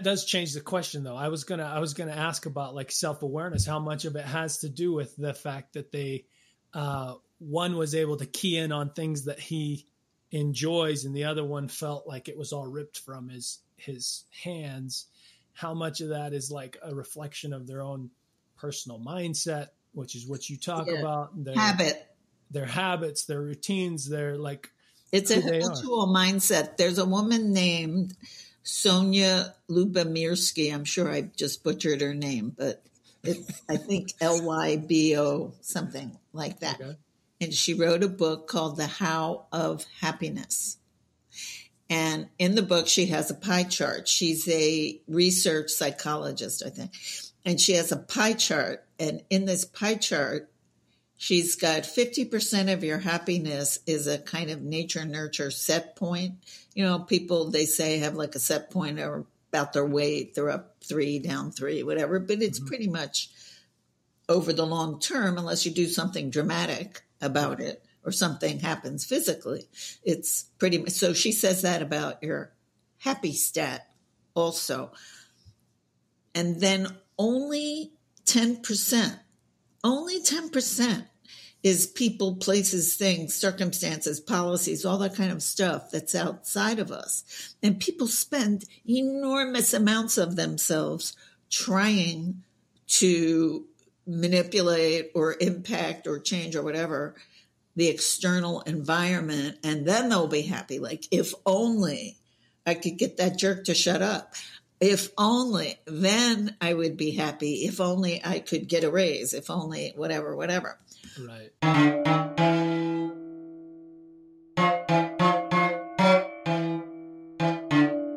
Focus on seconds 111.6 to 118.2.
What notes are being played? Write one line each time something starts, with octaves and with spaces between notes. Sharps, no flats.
D#3
D3
D#3
E3
F3
E3
F3
F3
F#3
E3
E3
D3